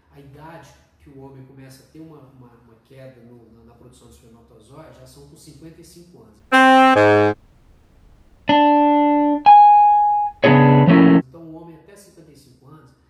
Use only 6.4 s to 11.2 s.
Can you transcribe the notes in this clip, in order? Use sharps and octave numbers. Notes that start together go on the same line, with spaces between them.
C4
G#2
D4
G#5
C#3 B3 D4 D#4 G#4 C#5
F3 F#3 A3 A#3 C#4 E4